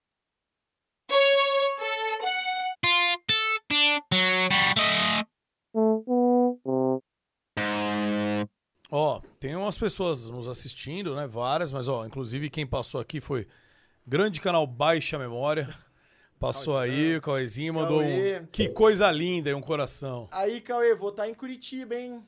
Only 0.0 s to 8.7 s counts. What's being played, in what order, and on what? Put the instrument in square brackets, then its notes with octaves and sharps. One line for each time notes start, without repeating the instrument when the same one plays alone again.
[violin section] C#5
A4
F#5
[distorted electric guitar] F4
A4
D4
F#3
G3 F#4
A3 D#5
[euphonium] A3
B3
C3
[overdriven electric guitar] G#2